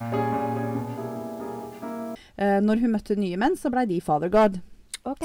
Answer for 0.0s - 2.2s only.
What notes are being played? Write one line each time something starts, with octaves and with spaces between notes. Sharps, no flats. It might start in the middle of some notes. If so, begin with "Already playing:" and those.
Already playing: A#2
G3 C#4 G#4
A#2
G3 C#4 G#4
B2
G3 A#3 E4 G#4
B2
G3 A#3 E4 G#4
G3
A#3 E4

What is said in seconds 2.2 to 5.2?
Når hun møtte nye menn, så blei de Father God. Ok.